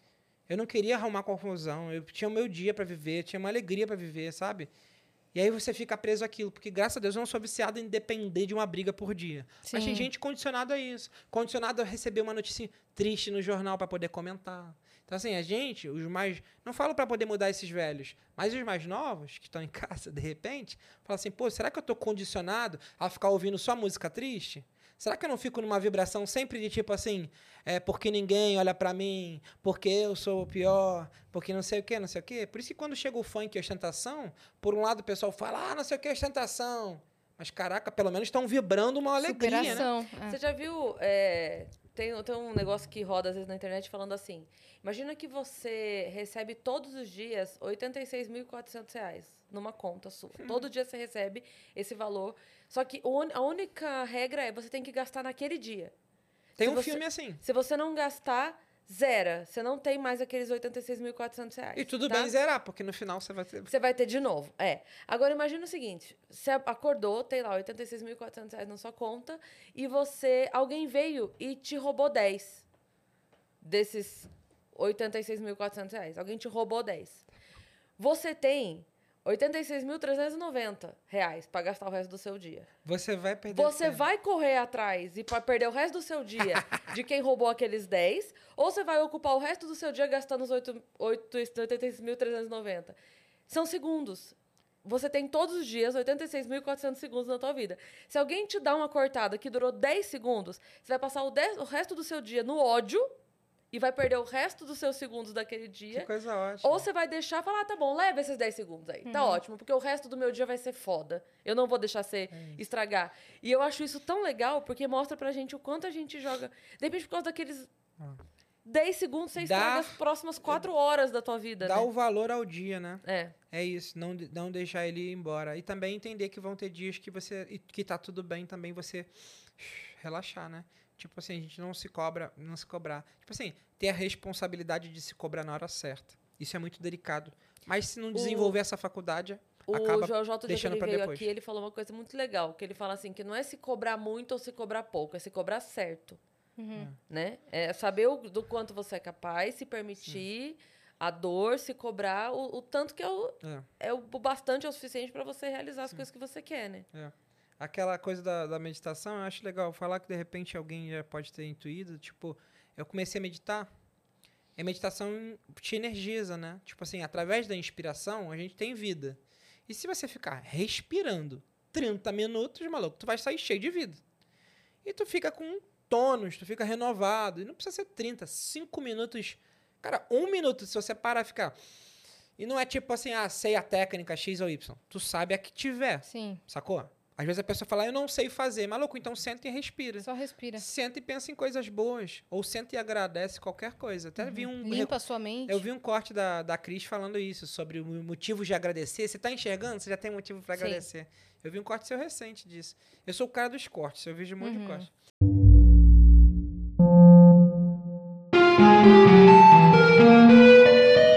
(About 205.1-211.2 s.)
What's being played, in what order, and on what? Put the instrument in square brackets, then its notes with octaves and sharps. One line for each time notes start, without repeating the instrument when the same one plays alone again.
[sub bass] G2
A#1
F3
[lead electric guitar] F4
G#3
G4
F#3
A5
E3
A#4
A#3
B4
D5
D#5